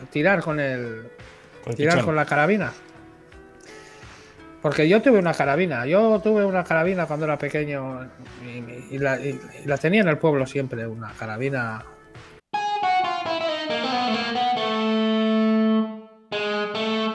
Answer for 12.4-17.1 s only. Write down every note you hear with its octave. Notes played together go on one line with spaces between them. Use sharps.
G#4
F#4
F4
E4
E4
D#4
A#3
C4
B3
A3
A#3
B3
A3
G#3
A3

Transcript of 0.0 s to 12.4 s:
tirar con el. Con el tirar pichón. con la carabina. Porque yo tuve una carabina. Yo tuve una carabina cuando era pequeño y, y la, y- y la tenía en el pueblo siempre, una carabina